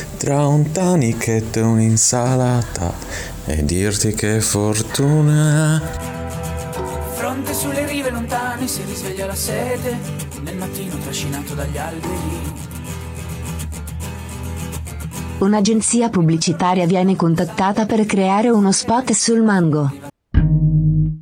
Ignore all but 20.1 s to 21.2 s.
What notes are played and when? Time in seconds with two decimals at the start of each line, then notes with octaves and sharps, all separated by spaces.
20.34 G1 D#3